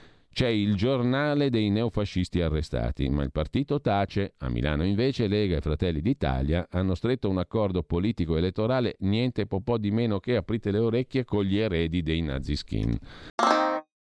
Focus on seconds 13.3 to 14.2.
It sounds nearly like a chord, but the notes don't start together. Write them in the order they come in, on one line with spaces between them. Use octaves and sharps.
A#3 C4 D#4 D#3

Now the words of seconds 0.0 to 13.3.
c'è il giornale dei neofascisti arrestati, ma il partito tace. A Milano invece Lega e Fratelli d'Italia hanno stretto un accordo politico elettorale niente po' di meno che aprite le orecchie con gli eredi dei naziskin.